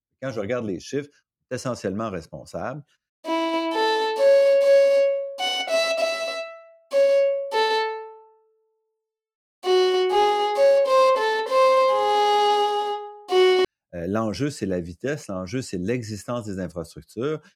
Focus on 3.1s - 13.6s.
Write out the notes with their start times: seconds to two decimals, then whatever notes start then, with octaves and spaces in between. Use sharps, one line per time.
3.26 E4
3.73 A4
4.18 C#5
4.63 C#5
5.40 F#5
5.70 E5
6.00 E5
6.92 C#5
7.53 A4
9.65 F#4
10.11 G#4
10.56 C#5
10.88 C5
11.18 A4
11.49 C5
11.94 G#4
13.31 F#4